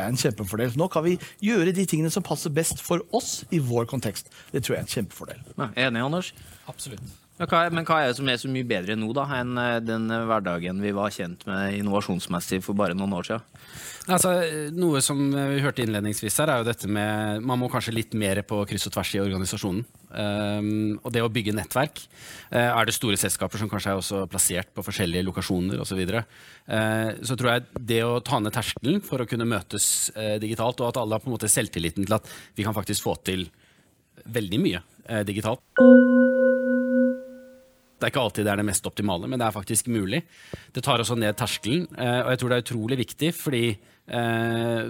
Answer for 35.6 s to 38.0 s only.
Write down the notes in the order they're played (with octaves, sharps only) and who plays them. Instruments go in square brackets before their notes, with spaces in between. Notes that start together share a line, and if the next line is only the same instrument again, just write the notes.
[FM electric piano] B3 C5 F#6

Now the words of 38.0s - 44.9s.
Det er ikke alltid det er det mest optimale, men det er faktisk mulig. Det tar også ned terskelen, og jeg tror det er utrolig viktig, fordi Eh,